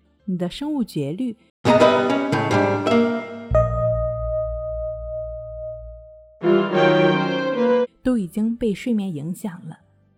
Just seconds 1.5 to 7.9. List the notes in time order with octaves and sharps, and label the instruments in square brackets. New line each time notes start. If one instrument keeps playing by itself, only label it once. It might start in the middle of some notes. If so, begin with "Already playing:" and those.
[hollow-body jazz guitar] C2 G#2 G#3 B3 D#5 A#5
G3 B3 B4 D#5 E5
C#4
A2 C#3
G#2 G3 D4
A#3 E5
[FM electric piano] A#1 D#5
[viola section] E3 G3 F4
D#3 F#3 F4 C#5 G5
C#4 C5
A#3 B4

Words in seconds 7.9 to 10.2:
都已经被睡眠影响了，